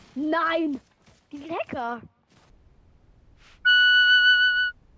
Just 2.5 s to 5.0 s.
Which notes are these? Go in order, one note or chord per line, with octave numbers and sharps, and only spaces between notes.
F#6